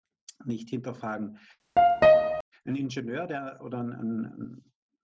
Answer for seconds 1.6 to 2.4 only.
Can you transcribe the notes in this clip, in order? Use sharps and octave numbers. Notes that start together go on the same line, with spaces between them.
F5
D#5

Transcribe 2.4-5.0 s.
Ein Ingenieur der, oder ein, ein